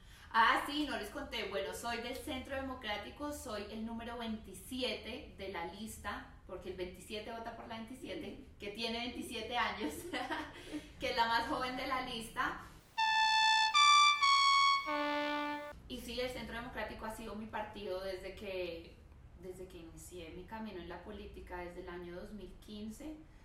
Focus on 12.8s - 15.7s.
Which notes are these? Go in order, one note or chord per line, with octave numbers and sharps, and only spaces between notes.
A5
D6
C#6
D4